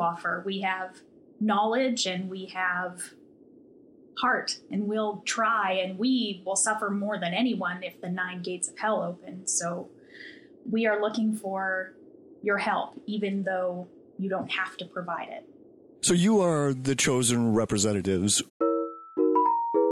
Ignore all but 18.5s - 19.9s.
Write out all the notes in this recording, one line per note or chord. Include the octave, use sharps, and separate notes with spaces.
E4 A#4 C#5 E6
D#4 F#4 A#4
B5
A#5
E4 G#4 B4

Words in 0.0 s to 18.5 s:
offer. We have knowledge and we have heart, and we'll try, and we will suffer more than anyone if the nine gates of hell open. So we are looking for your help, even though you don't have to provide it. So you are the chosen representatives